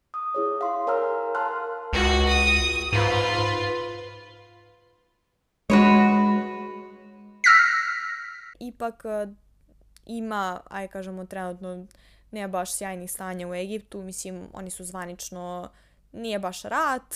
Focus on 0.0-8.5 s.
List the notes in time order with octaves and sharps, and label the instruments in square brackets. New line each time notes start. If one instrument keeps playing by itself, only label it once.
[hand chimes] D#6
E4 G#4 C#5
F5 C6
A#4 C#5 G#5 A#5 E6 F6
A#4 F5 A5 C6 F6 F#6
[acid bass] C#2 [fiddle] F#4
[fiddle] D#6
[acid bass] G#2 [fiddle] F4 B4
[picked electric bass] G#3 [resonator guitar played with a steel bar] F#4 B4 C#5
[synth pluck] E6 F6 A#6 B6